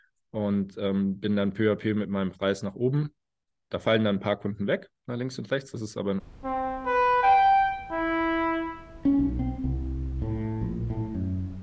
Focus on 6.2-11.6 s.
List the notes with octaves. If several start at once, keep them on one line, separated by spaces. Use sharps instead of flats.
C4
B4
G5
E4
C#4
B1
C4
C2
A2
A#1
A2
F#2